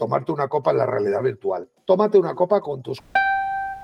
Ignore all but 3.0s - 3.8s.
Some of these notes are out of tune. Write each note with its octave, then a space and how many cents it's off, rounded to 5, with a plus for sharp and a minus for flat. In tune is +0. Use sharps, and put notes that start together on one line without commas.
G5 -5